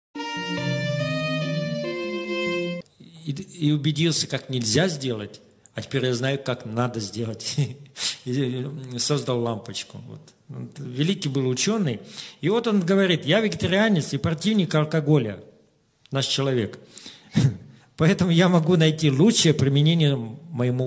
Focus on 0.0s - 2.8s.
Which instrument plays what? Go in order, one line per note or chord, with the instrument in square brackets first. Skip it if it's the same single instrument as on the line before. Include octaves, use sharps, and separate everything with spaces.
[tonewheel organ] D4 [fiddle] A#4
[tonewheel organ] F3
[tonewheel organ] C3 [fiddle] D5
[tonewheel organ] D#3
[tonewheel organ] C4 [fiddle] D#5
[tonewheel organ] D#3
[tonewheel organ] F3 [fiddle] D5
[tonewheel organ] A#3
[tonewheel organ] F4 [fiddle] C5
[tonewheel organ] G#3
[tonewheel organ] F4 [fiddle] C5
[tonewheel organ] F3